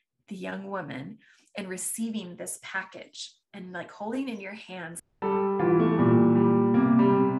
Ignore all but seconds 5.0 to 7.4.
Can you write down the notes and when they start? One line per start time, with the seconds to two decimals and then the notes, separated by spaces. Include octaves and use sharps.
5.22 G3 A4
5.59 E3 F4
5.79 A3
5.97 A#2 G3
6.35 G3
6.74 C3 A#3
6.99 G3
7.11 C3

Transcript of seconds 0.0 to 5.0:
the young woman and receiving this package and like holding in your hands.